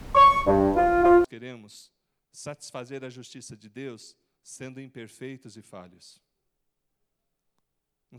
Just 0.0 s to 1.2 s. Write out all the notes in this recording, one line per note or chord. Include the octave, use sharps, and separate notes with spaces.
C#6
G2
F4
F4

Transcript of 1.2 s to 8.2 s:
queremos satisfazer a justiça de Deus sendo imperfeitos e falhos. Não